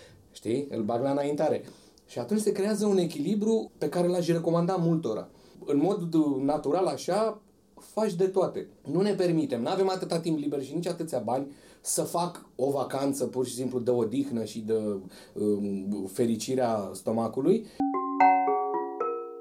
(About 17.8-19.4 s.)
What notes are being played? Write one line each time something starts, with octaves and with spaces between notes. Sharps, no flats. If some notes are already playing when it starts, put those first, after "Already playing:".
Already playing: C#4
F#4
C#5 F#5 A#5
G#4
F4
A#4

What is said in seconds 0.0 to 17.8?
Știi? Îl bag la înaintare. Și atunci se creează un echilibru pe care l-aș recomanda multora. În mod natural așa, faci de toate. Nu ne permitem, nu avem atâta timp liber și nici atâția bani să fac o vacanță pur și simplu de odihnă și de um, fericirea stomacului